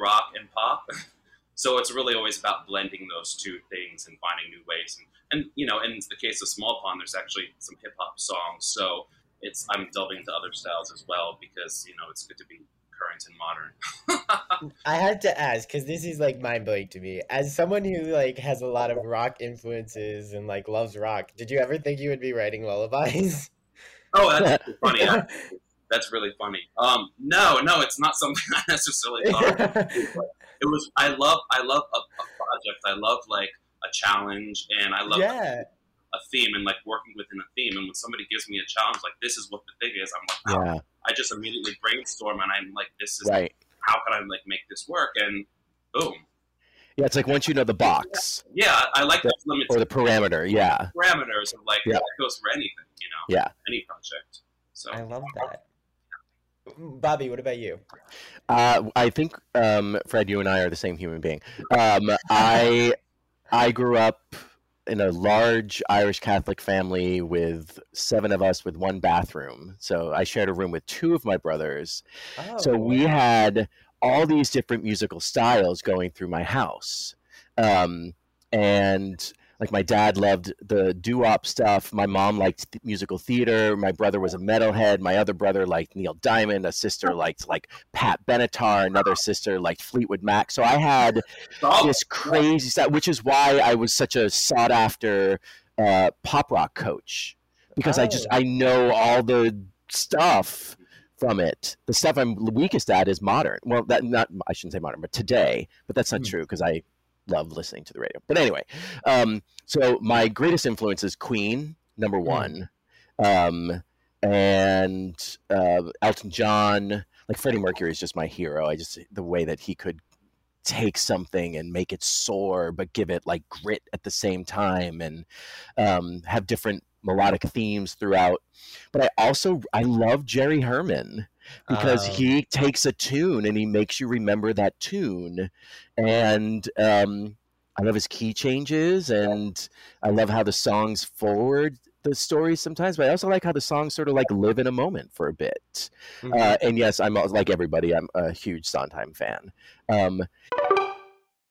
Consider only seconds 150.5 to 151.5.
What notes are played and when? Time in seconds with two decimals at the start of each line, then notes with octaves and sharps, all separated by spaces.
150.52 B4
150.58 D5
150.64 F#5
150.71 G4
150.77 G5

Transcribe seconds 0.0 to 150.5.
rock and pop. so it's really always about blending those two things and finding new ways. And, and you know, in the case of Small Pond, there's actually some hip hop songs. So it's I'm delving into other styles as well because you know it's good to be current and modern. i had to ask because this is like mind-blowing to me as someone who like has a lot of rock influences and like loves rock did you ever think you would be writing lullabies Oh, that's funny. actually. That's really funny. Um, no, no, it's not something I necessarily thought. of. It was I love I love a, a project. I love like a challenge, and I love yeah. a theme and like working within a theme. And when somebody gives me a challenge, like this is what the thing is, I'm like, wow. Yeah. I just immediately brainstorm, and I'm like, this is Right. how can I like make this work? And boom, Yeah. It's like once you know the box yeah, I like the limited or the parameter. Yeah. parameters of like Yeah. that goes for anything, you know, Yeah. any project. So I love that. Bobby, what about you? Uh, I think um, Fred, you and I are the same human being. Um, I I grew up in a large Irish Catholic family with seven of us with one bathroom. So I shared a room with two of my brothers. Oh, So we had all these different musical styles going through my house. Um, and like my dad loved the doo-wop stuff. My mom liked th- musical theater. My brother was a metalhead. My other brother liked Neil Diamond. A sister liked like Pat Benatar. Another sister liked Fleetwood Mac. So I had Oh, this crazy stuff, which is why I was such a sought after uh, pop rock coach because I just Oh. I know all the stuff from it. The stuff I'm weakest at is modern. Well, that not I shouldn't say modern, but today. But that's not true because I love listening to the radio. But anyway, um, so my greatest influence is Queen, number one, um, and uh, Elton John. Like Freddie Mercury is just my hero. I just the way that he could take something and make it soar, but give it like grit at the same time, and um, have different melodic themes throughout. But I also I love Jerry Herman because Oh. he takes a tune and he makes you remember that tune, and um, I love his key changes, and I love how the songs forward the story sometimes. But I also like how the songs sort of like live in a moment for a bit. Uh, and yes, I'm like everybody. I'm a huge Sondheim fan. Um,